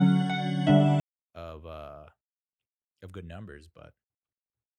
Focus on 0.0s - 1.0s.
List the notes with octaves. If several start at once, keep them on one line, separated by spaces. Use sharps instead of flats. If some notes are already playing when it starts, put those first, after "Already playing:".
Already playing: D3 F#3 C#4 F#5
F#5
D3 G3 D4 E5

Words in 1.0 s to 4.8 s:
of uh of good numbers, but